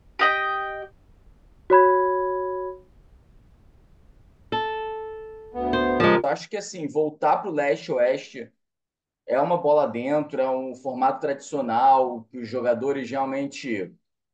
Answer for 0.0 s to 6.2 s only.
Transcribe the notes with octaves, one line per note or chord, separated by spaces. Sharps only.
G4 D#5 G5
F#4 C#5 B5 G#6
A4
D2 B3
C5
C#3 F3 G#3 G4 A#4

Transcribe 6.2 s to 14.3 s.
Eu acho que, assim, voltar para o leste-oeste é uma bola dentro, é um formato tradicional, que os jogadores realmente